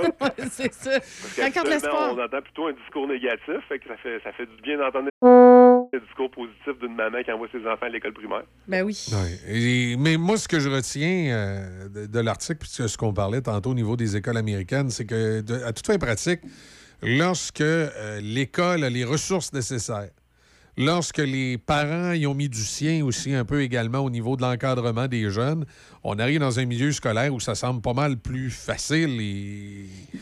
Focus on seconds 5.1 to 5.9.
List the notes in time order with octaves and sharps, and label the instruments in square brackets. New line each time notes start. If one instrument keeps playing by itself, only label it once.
[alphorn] B3